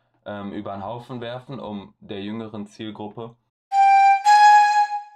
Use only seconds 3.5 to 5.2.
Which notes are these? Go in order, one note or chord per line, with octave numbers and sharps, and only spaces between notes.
G5
G#5